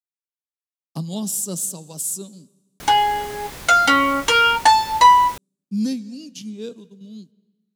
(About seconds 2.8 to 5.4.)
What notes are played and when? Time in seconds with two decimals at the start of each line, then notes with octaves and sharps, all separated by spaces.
2.88 G#4
3.69 F5
3.87 C#4
4.28 A#4
4.65 A5
5.01 B5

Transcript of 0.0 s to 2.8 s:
a nossa salvação